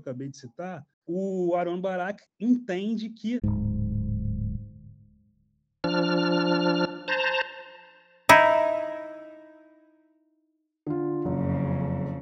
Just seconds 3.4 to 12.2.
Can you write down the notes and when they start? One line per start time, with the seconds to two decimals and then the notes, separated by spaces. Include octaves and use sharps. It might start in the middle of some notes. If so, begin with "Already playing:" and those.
3.44 D1 G#1 G#2
5.84 F3 D4 F6
7.08 C5 A5 A#5
8.29 D#4 E4
10.87 D3 F4
11.25 F#1 F2 C#3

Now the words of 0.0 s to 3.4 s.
acabei de citar, o Aaron Barak entende que